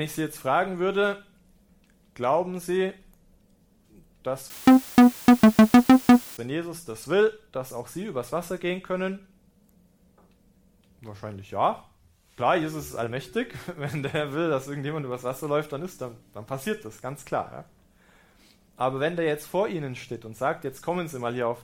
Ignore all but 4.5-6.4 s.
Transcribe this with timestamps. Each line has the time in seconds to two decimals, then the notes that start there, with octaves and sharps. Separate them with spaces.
4.67 C4
4.98 B3
5.28 B3
5.43 A3
5.59 A3
5.74 B3
5.89 C4
6.09 B3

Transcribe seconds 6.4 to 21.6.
wenn Jesus das will, dass auch Sie übers Wasser gehen können? Wahrscheinlich ja. Klar, Jesus ist allmächtig. Wenn der will, dass irgendjemand übers Wasser läuft, dann ist dann, dann passiert das, ganz klar. Ja? Aber wenn der jetzt vor Ihnen steht und sagt, jetzt kommen Sie mal hier auf